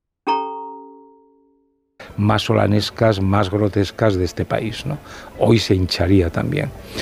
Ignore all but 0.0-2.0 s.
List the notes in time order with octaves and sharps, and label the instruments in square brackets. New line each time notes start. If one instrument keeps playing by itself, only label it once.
[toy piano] C#4 G4 A4 A#5 C#6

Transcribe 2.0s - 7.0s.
más solanescas, más grotescas de este país. Hoy se hincharía también.